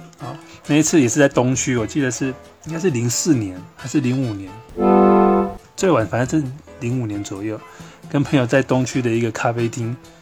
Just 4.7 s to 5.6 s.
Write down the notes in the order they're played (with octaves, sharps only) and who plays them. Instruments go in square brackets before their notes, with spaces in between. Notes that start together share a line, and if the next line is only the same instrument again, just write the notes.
[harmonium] G3 B3 F4 A4